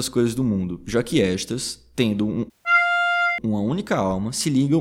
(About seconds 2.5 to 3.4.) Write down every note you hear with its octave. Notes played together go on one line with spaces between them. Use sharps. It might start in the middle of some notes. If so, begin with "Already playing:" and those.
F5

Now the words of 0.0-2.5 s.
as coisas do mundo, já que estas, tendo um,